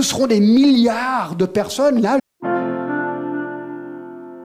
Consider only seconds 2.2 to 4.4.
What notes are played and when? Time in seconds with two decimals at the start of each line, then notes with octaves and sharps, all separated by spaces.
2.42 C3 F3 A3 F4
2.87 D4
3.31 D4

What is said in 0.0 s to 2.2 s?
serons des milliards de personnes là,